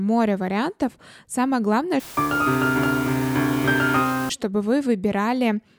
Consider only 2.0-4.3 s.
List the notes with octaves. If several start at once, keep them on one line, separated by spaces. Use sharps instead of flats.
D2 D6
F6
D#6
C3
F6
D2
F6
C3
D2
C3 G6
F6
C4 D#6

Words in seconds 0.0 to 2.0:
море вариантов. Самое главное,